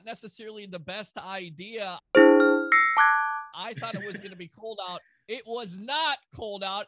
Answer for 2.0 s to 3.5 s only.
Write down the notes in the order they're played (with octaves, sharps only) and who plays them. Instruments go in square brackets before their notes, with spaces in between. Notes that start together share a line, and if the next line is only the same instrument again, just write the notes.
[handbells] D4 E4 G#4 C5
F6
E6 A#6 C7 C#7
A5 D6 F#6 G#6